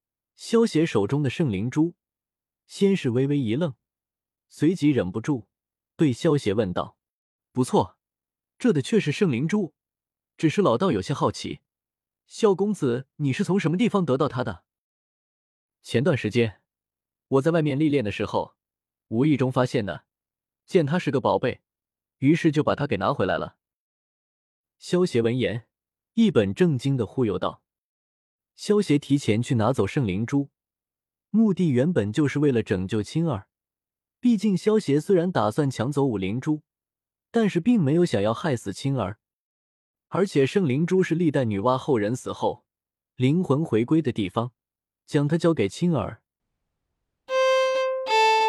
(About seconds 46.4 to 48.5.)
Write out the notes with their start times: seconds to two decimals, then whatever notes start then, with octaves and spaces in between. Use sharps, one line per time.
47.31 C5
48.08 A4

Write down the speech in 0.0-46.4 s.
萧邪手中的圣灵珠。先是微微一愣，随即忍不住对萧邪问道：“不错，这的确是圣灵珠，只是老道有些好奇，萧公子你是从什么地方得到它的？”前段时间我在外面历练的时候，无意中发现的，见它是个宝贝，于是就把它给拿回来了。萧邪闻言，一本正经的忽悠道：“萧邪提前去拿走圣灵珠。”目的原本就是为了拯救青儿，毕竟萧协虽然打算抢走五灵珠，但是并没有想要害死青儿。而且圣灵珠是历代女娲后人死后灵魂回归的地方，将它交给青儿，